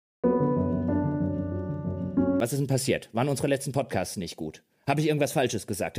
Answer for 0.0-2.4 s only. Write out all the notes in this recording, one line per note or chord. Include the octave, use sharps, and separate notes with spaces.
F#3 B3
D3
F#2
F#2
F#3 D4
D3
F#2
F#2
F#3
D3
F#2
F#2
F#3 C#4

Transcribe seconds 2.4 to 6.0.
Was ist denn passiert? Waren unsere letzten Podcasts nicht gut? Habe ich irgendwas Falsches gesagt?